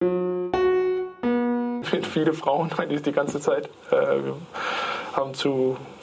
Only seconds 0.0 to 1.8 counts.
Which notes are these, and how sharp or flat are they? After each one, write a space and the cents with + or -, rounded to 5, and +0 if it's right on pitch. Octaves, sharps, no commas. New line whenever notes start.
F#3 -45
F#4 -5
B3 -40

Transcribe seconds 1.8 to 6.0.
viele Frauen eigentlich die ganze Zeit. Äh, wir haben zu